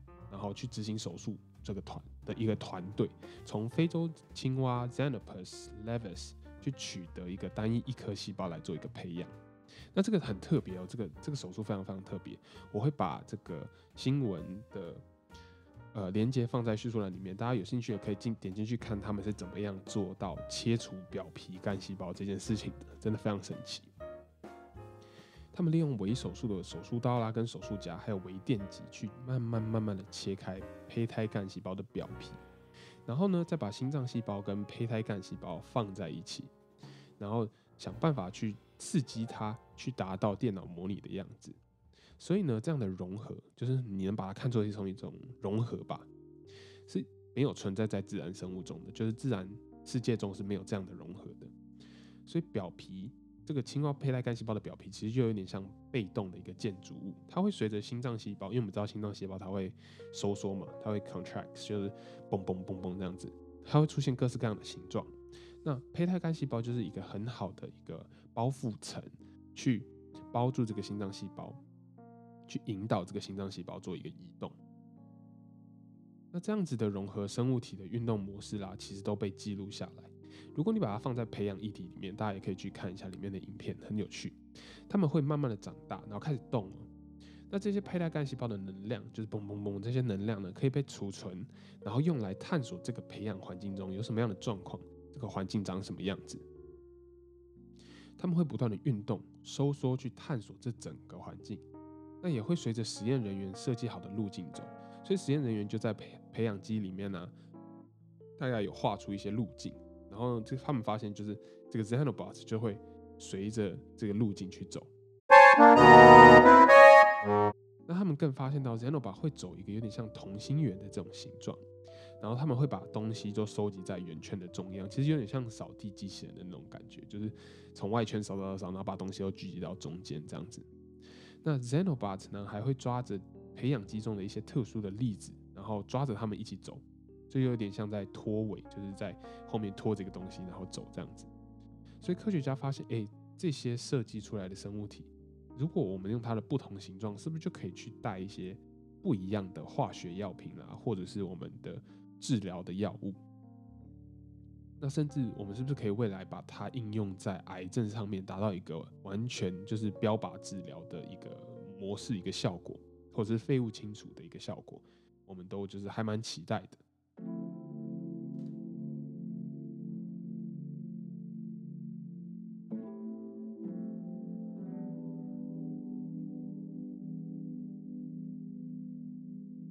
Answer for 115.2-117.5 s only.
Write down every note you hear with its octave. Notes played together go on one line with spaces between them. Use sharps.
C5 C#5 G#5 A5
A#3 D4
D#2 B2 B3 D#5 A#5
C4 E4 B4
C#5 D#5 G#5
G#2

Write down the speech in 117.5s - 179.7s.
那他们更发现到 Xenobot 会走一个有点像同心圆的这种形状。然后他们会把东西都收集在圆圈的中央，其实有点像扫地机器人的那种感觉，就是从外圈扫扫扫，然后把东西都聚集到中间这样子。那 Xenobot 呢，还会抓着 培养基中的一些特殊的粒子，然后抓着它们一起走，就有点像在拖尾，就是在后面拖这个东西，然后走这样子。所以科学家发现，哎，这些设计出来的生物体，如果我们用它的不同形状，是不是就可以去带一些不一样的化学药品啦，或者是我们的治疗的药物？那甚至我们是不是可以未来把它应用在癌症上面，达到一个完全就是标靶治疗的一个模式、一个效果，或者是废物清除的一个效果？我们都就是还蛮期待的。